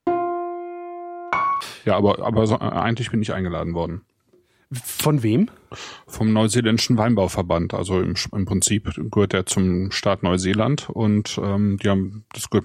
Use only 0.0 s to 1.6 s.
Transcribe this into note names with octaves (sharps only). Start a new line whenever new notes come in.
F4
C#6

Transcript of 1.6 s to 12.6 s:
Ja, aber, aber so, äh, eigentlich bin ich eingeladen worden. Von wem? Vom neuseeländischen Weinbauverband. Also im, im Prinzip gehört er zum Staat Neuseeland und ähm, die haben, das gehört